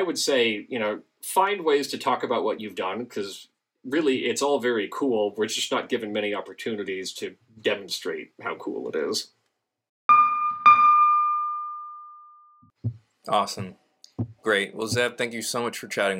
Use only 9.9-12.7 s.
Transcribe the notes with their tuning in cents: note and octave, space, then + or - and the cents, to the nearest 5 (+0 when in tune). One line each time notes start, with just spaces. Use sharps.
D6 +45
D6 +40